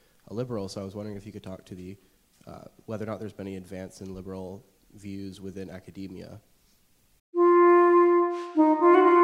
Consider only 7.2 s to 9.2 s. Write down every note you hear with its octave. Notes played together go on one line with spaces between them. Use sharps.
F4
D#4
F4
F#4
F4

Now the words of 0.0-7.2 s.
a liberal. So I was wondering if you could talk to the uh, whether or not there's been any advance in liberal views within academia.